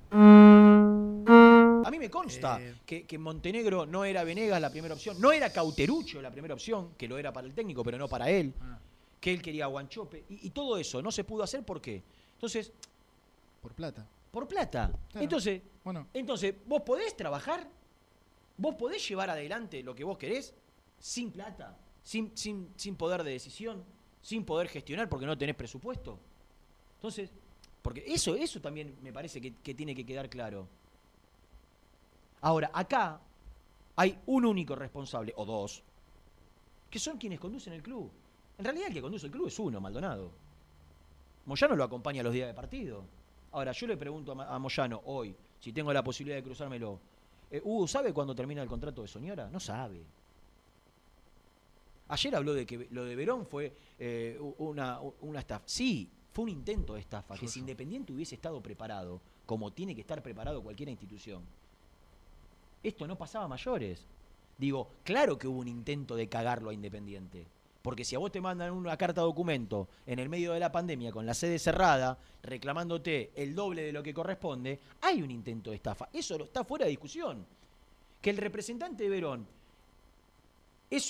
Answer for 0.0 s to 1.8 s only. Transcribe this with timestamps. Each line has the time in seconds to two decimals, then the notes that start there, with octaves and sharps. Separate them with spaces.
0.15 G#3
1.28 A#3